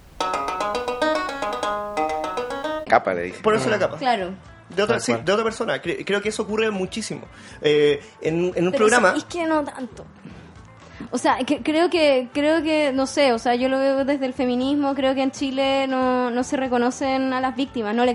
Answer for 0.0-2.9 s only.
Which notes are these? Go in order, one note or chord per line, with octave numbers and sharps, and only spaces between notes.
F#3
C#3
F#3
G#3
B3
B3
D#4
F#4
C#4
G#3
B3
G#3
D#3
D#3
F#3
B3
C#4
D#4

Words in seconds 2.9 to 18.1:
capa, le dice. Ponerse la capa. Claro. De otra, sí, de otra persona. Cre- creo que eso ocurre muchísimo. Eh, en, en un Pero programa. Es que no tanto. O sea, que, creo que, creo que, no sé, o sea, yo lo veo desde el feminismo, creo que en Chile no, no se reconocen a las víctimas, no le